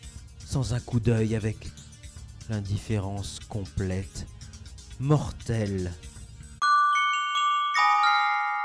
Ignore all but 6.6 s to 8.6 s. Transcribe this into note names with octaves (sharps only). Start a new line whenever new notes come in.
D6 F#6
C#7 G7
F7
D6 F7
G#5 B5 D#6 A#6 C#7
F6 C7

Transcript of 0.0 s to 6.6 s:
sans un coup d'œil, avec l'indifférence complète, mortelle